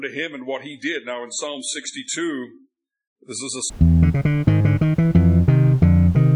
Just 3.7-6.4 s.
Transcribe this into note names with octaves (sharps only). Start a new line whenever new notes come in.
E2
D3
C#3
D3
G#2 D#3
D3
D#3
E3
F2 E3
C3 D#3
F2 D3
C3 D#3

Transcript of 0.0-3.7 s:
to him and what he did. Now in Psalm 62, this is a